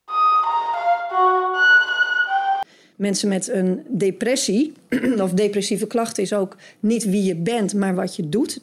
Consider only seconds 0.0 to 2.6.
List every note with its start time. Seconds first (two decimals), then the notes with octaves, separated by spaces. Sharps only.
0.11 D#6
0.46 A#5
0.76 F5
1.11 F#4
1.56 F#6
1.91 F#6
2.28 G5